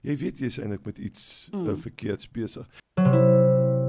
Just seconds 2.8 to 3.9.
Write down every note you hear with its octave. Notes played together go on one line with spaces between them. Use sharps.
F#3
C3
E4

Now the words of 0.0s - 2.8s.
Jy weet jy is eintlik met iets mm. uh, verkeerds besig.